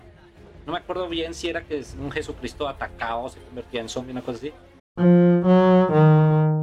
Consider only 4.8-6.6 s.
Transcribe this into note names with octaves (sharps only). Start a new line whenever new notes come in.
F3
F#3
D#3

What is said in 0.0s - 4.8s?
no me acuerdo bien si era que un Jesucristo atacaba o se convertía en zombie, una cosa así.